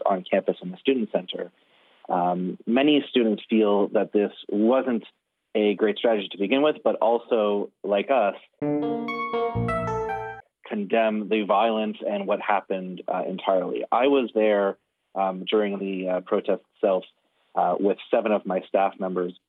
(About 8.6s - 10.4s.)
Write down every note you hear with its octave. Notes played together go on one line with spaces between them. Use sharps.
D3
A#3
C#6
A#3
A#1
E5
A4
G5